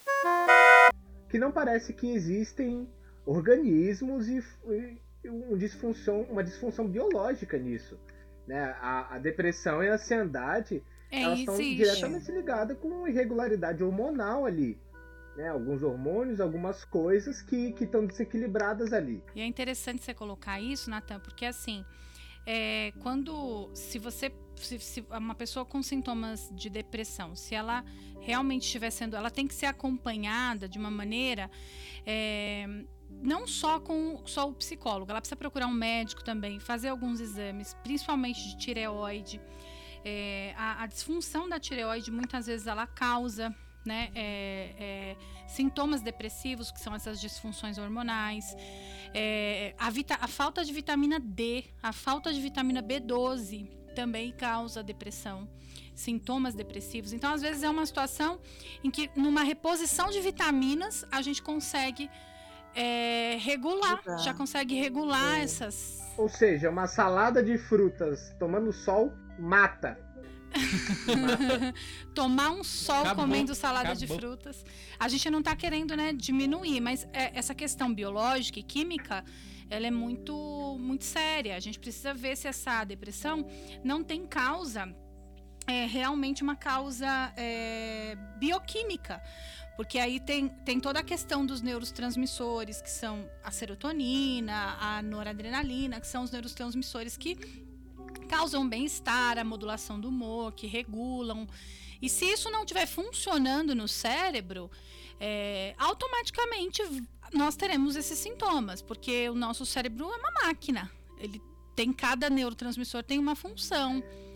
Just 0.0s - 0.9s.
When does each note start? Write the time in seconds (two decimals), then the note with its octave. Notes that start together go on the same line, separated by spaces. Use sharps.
0.07 C#5
0.24 F4
0.48 B4 D#5 F5 F#5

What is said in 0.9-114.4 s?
que não parece que existem organismos e, e um disfunção, uma disfunção biológica nisso. Né? A, a depressão e a ansiedade É, elas estão diretamente ligadas com irregularidade hormonal ali. Né? Alguns hormônios, algumas coisas que estão desequilibradas ali. E é interessante você colocar isso, Natan, porque assim, é, quando se você se, se uma pessoa com sintomas de depressão, se ela realmente estiver sendo, ela tem que ser acompanhada de uma maneira é, não só com só o psicólogo, ela precisa procurar um médico também, fazer alguns exames, principalmente de tireoide. É, a, a disfunção da tireoide muitas vezes ela causa né, é, é, sintomas depressivos, que são essas disfunções hormonais, é, a, a, falta de vitamina D, a falta de vitamina B12 também causa depressão, sintomas depressivos. Então, às vezes, é uma situação em que, numa reposição de vitaminas, a gente consegue é, regular, já consegue regular essas. Ou seja, uma salada de frutas tomando sol mata Tomar um sol acabou, comendo salada acabou. de frutas. A gente não está querendo né, diminuir, mas é, essa questão biológica e química ela é muito, muito séria. A gente precisa ver se essa depressão não tem causa, é realmente uma causa é, bioquímica. Porque aí tem, tem toda a questão dos neurotransmissores, que são a serotonina, a noradrenalina, que são os neurotransmissores que causam bem-estar, a modulação do humor, que regulam. E se isso não estiver funcionando no cérebro, é, automaticamente nós teremos esses sintomas, porque o nosso cérebro é uma máquina. Ele tem cada neurotransmissor tem uma função.